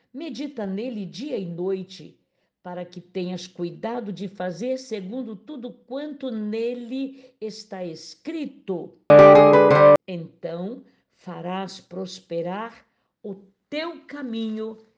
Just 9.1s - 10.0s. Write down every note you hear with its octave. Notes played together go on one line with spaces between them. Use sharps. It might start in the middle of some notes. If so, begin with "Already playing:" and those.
Already playing: D3 G#3
G4
G#4
B4
D3 G3 C5